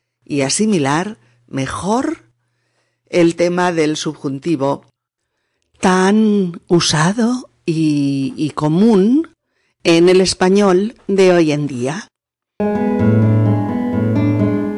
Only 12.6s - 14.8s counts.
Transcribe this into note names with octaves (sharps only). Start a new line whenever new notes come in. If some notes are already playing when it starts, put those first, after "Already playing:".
Already playing: G#3
B3
A2
D4
G#3
B3
A2
D4
G#3